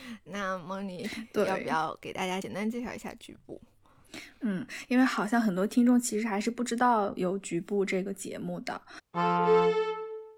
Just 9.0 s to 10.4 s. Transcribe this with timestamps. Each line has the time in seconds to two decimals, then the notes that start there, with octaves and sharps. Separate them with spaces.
9.15 F3 A4
9.44 A4